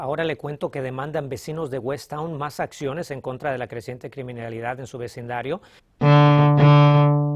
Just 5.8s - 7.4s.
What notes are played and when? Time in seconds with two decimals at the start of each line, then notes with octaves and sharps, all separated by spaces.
6.02 D3
6.58 D3